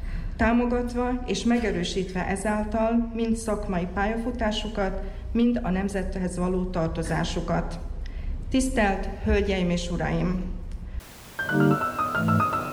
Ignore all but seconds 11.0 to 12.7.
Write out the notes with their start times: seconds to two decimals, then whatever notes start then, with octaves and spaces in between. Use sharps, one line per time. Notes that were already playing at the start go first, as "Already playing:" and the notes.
11.39 G6
11.49 D3 G3 A#3 D#4 G4 F#6
11.60 F6
11.71 E6
11.81 E6
11.99 D#6
12.15 G#2 E3 A3 F6
12.28 E6
12.40 D#6
12.53 E6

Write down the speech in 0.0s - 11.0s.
Támogatva és megerősítve ezáltal mind szakmai pályafutásukat, mind a nemzethez való tartozásukat. Tisztelt Hölgyeim és Uraim!